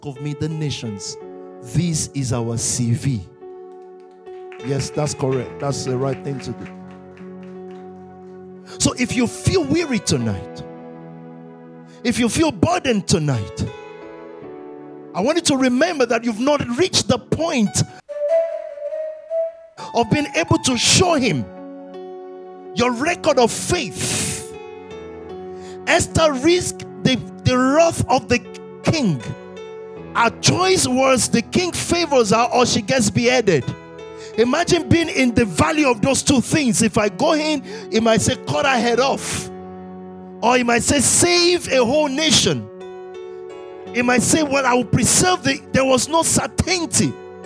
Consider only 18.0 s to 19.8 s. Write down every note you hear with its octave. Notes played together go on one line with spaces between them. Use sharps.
D5
E5
D#5
D5
D5
D#5
E5